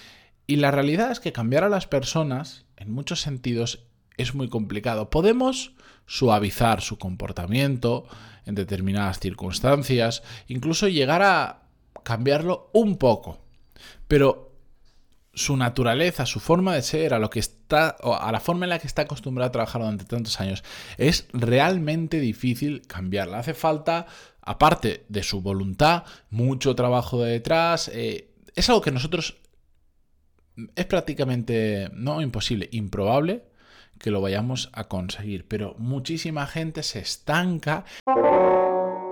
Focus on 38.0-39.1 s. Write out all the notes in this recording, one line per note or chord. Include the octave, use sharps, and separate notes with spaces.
C4
A#2
D4
F#3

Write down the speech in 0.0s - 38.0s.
Y la realidad es que cambiar a las personas, en muchos sentidos, es muy complicado. Podemos suavizar su comportamiento en determinadas circunstancias, incluso llegar a cambiarlo un poco. Pero su naturaleza, su forma de ser, a lo que está, a la forma en la que está acostumbrado a trabajar durante tantos años, es realmente difícil cambiarla. Hace falta, aparte de su voluntad, mucho trabajo de detrás. Eh, es algo que nosotros es prácticamente, no imposible, improbable que lo vayamos a conseguir, pero muchísima gente se estanca